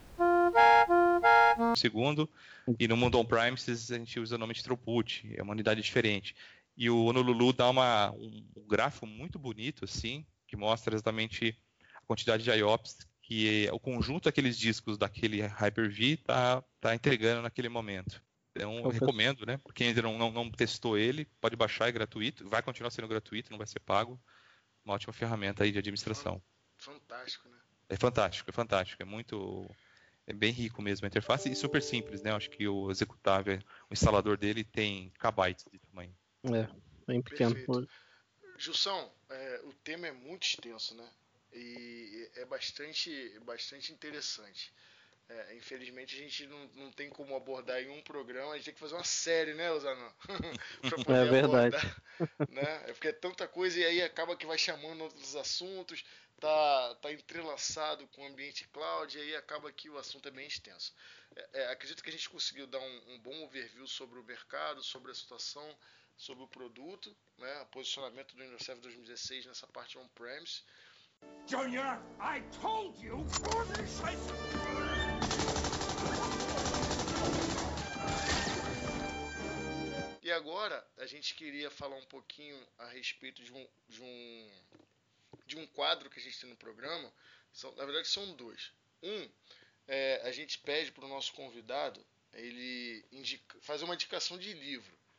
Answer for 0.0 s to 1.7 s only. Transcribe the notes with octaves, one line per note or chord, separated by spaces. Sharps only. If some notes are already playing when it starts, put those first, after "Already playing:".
F4
A#4 F5 G#5
F4
A#4 F5 G#5
A#3